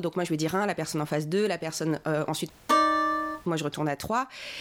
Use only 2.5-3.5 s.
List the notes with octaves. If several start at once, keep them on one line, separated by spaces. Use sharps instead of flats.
D#4 D5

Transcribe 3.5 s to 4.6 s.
moi je retourne à 3